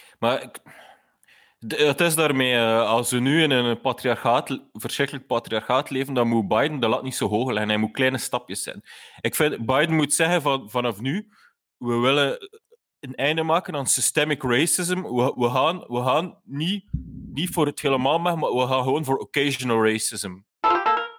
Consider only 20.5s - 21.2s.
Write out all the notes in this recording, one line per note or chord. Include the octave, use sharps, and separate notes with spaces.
E3 A4
F4
G4
A#3 A4
A#4